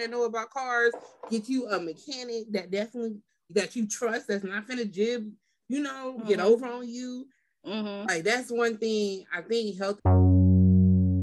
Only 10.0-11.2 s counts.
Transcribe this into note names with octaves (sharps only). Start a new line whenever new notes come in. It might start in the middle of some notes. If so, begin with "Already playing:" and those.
F#2